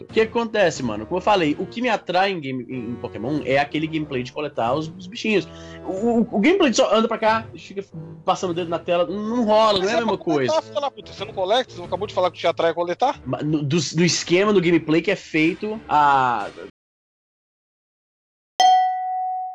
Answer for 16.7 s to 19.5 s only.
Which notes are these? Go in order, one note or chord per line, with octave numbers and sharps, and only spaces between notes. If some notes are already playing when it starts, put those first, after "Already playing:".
F#5